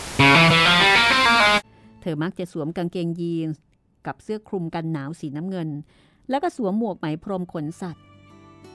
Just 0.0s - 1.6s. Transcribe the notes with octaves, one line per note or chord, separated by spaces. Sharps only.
C#3
E3
E3
F3
G3
A#3
C4
A#3
G#3